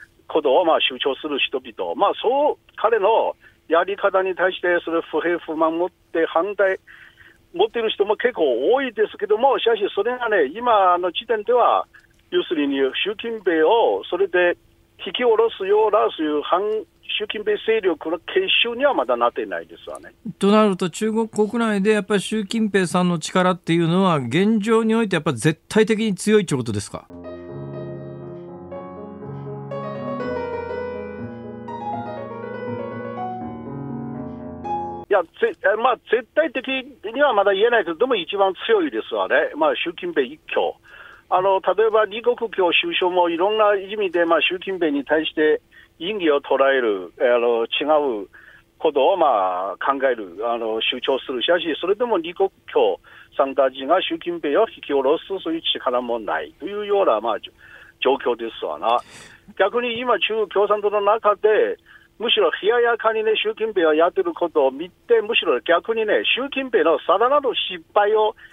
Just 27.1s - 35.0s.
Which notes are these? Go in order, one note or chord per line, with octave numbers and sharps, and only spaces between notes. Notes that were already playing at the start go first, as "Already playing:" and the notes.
Already playing: F2
F3 D#5
C#2
F3 D#5
F3
F3
F#2
F#2 C#5
G#3
C#2
G#3
G#3 C#5
D#5
B2 C#5
C#5
F2 B4
A#4
F2
A#4
G#3 B4
G#3
A#2
G#3
G#3 A#5
G#5
A#2 F5
D#5
G#3 C#5
A#4
G#3 B4
B4
A#2 A#4
C#5
A#2 B4
C#5
F#3 F#5
D#2
C#3
A#3
F2
F2
F3 G#5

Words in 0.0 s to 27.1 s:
ことをまあ主張する人々、まあ、そう彼のやり方に対して、それ不平不満持って反対持っている人も結構多いですけども、しかしそれがね、今の時点では、要するに習近平をそれで引き下ろすような、そういう反習近平勢力の結集にはまだなってないですわね。となると、中国国内でやっぱり習近平さんの力っていうのは、現状においてやっぱり絶対的に強いということですか？